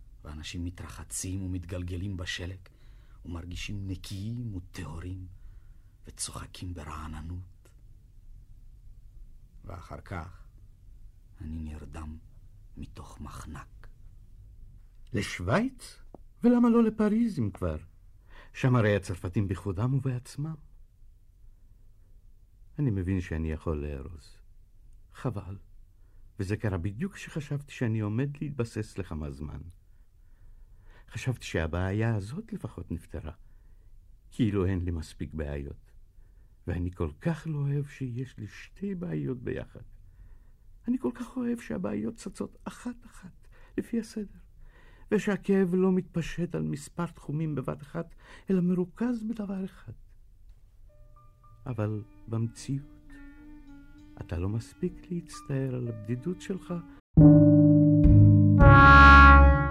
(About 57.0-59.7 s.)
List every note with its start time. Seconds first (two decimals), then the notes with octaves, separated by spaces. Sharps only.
57.17 G#2 D#3 D4
58.04 G#2
58.61 C#2 C#4